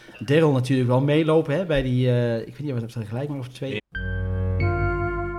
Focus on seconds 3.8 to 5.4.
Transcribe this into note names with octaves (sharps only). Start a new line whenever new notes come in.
G#1 F#2 G6
G1 F4 C#7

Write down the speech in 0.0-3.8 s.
Daryl natuurlijk wel meelopen hè, bij die... eh, ik weet niet wat het gelijk maar of twee...